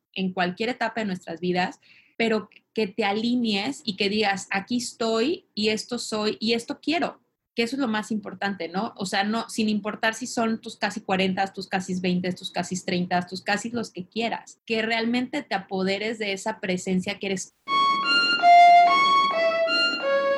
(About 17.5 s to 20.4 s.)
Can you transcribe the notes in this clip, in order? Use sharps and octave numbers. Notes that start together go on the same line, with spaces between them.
C#6
F6
F5
C#6
E5
F6
C#5